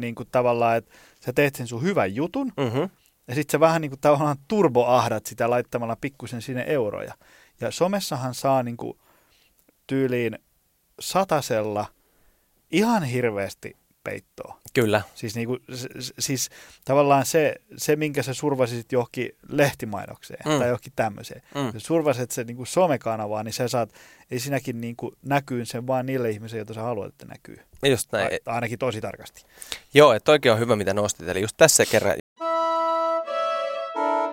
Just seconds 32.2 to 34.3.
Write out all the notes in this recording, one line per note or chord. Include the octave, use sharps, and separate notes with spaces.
E4 E5 B5
C#5 D5 E5
D4 E4 A4 A#4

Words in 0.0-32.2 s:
niin kuin tavallaan, että sä teet sen sun hyvän jutun, mm-hmm. ja sitten sä vähän niin kuin tavallaan turboahdat sitä laittamalla pikkusen sinne euroja. Ja somessahan saa niin kuin tyyliin satasella ihan hirveästi peittoa. Kyllä. Siis, niin kuin, siis tavallaan se, se, minkä sä survasit johonkin lehtimainokseen mm. tai johonkin tämmöiseen. Mm. Jos survasit se niin kuin somekanavaan, niin sä saat ei sinäkin niin kuin näkyy sen vaan niille ihmisille, joita sä haluat, että näkyy. Just näin. A- ainakin tosi tarkasti. Joo, että oikein on hyvä, mitä nostit. Eli just tässä kerran,